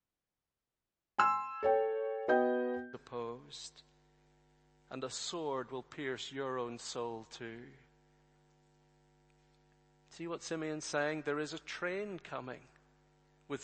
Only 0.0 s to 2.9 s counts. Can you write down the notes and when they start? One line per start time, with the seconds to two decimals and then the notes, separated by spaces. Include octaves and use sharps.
1.18 G#5 C6 E6
1.63 A4 C#5 G5
2.28 B3 F#4 D#5 G5 G6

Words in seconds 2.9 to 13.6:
opposed. And a sword will pierce your own soul too See what Simeon's saying? There is a train coming with